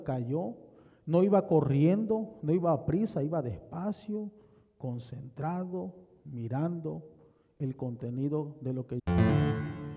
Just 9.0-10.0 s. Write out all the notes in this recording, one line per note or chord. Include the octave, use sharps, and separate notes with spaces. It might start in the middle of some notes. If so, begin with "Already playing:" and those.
F2
A2
D3